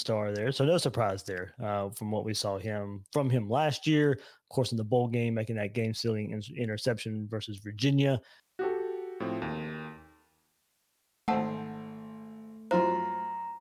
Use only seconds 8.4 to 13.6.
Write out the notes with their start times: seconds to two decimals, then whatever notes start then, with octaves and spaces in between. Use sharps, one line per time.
8.59 F#4 G4 A4
9.20 A2 F3 C4
9.42 D#2
11.28 G#1 A3 C5 F#5 A5 E6
12.71 F#2 F4 C5 F5 A#5